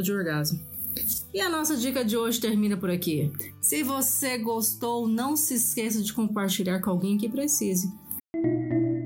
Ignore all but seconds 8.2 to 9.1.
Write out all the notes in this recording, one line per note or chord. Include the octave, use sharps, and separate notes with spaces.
E4
B2 D#4 F4
B2 D4 E4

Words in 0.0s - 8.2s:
de orgasmo. E a nossa dica de hoje termina por aqui. Se você gostou, não se esqueça de compartilhar com alguém que precise.